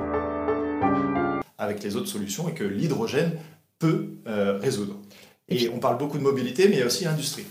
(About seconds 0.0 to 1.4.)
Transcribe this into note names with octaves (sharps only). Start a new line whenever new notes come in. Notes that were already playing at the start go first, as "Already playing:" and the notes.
Already playing: E2 D3 A3 G4 E5
A4 A5
A4 A5
C#2 C#3 G3 G4 G5
F4 F5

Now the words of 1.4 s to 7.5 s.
avec les autres solutions et que l'hydrogène peut euh, résoudre. Et, on parle beaucoup de mobilité, mais il y a aussi l'industrie.